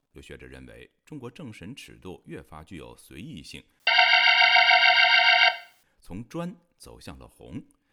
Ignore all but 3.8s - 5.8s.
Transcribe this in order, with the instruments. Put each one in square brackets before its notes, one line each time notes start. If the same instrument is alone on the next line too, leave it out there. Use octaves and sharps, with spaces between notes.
[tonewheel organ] F5 F#5 A#5 G6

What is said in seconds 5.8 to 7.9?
从专走向了红。